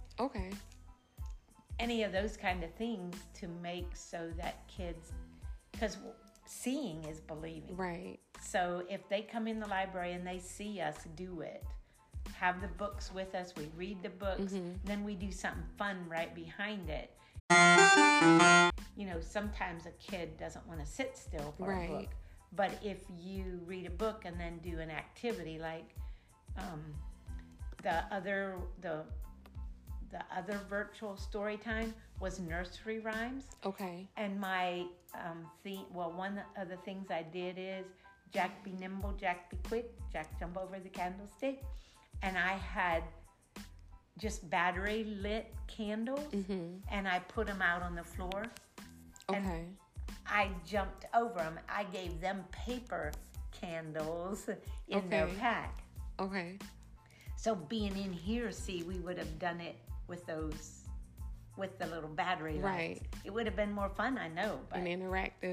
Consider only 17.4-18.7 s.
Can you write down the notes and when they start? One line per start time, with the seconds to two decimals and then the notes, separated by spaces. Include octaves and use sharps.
17.50 F3
17.78 G4
17.97 D4
18.21 E3
18.39 F3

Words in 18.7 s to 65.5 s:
You know, sometimes a kid doesn't want to sit still for Right. a book. But if you read a book and then do an activity like um, the other the the other virtual story time was nursery rhymes Okay. and my um, theme, well, one of the things I did is Jack be nimble, Jack be quick, Jack jump over the candlestick. And I had just battery lit candles Mm-hmm. and I put them out on the floor. And- Okay. I jumped over them. I gave them paper candles in their pack. Okay. So being in here, see, we would have done it with those, with the little battery lights. Right. It would have been more fun, I know. But And interactive.